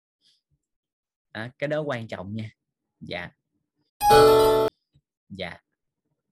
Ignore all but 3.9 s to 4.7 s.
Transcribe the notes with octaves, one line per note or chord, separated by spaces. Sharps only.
G#5
B2 A3 D4 F#5
A5
B5
A5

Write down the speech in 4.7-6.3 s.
dạ.